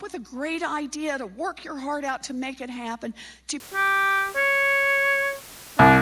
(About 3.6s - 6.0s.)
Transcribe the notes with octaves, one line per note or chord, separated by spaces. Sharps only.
G4
C#5
C2 D4